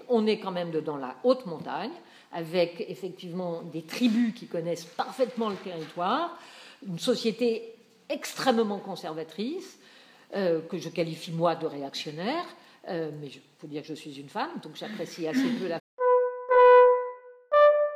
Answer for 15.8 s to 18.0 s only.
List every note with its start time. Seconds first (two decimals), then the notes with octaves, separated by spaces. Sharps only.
16.00 B4
16.50 B4
17.53 D5